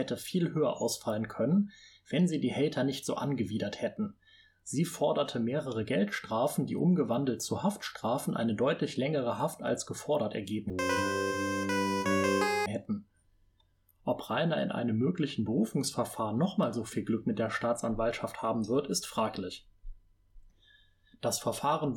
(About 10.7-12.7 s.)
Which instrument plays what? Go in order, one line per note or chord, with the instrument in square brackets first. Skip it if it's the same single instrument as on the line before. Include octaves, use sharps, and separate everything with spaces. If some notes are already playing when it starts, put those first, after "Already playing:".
Already playing: [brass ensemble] F#2
[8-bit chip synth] C5
B4
[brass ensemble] G2 [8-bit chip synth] C5
[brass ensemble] G2
[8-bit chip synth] B4
[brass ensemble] G2 [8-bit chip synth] C#5
[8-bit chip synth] C5
G#4